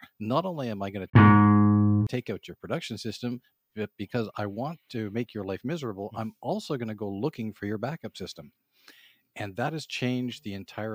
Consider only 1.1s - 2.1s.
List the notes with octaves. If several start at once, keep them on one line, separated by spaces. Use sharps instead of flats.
G#2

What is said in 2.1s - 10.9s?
take out your production system, but because I want to make your life miserable, mm. I'm also going to go looking for your backup system. And that has changed the entire